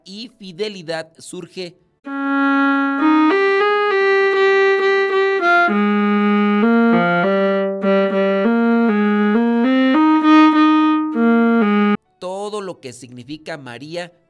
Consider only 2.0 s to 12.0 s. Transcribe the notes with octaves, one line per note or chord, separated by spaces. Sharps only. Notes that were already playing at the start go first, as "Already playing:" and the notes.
C#4
D#4
G4
G#4
G4
G4
G4
G4
F4
G#3
A#3
F3
G3
G3
G3
A#3
G#3
A#3
C4
D#4
D#4
D#4
A#3
G#3